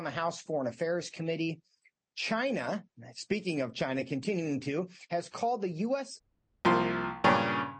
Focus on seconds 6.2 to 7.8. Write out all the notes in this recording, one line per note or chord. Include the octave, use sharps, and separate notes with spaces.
C2 F3 A#3 C6
G2 A#2 C#3 C#4 D4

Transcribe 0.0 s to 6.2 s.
the House Foreign Affairs Committee. China, speaking of China, continuing to, has called the U.S.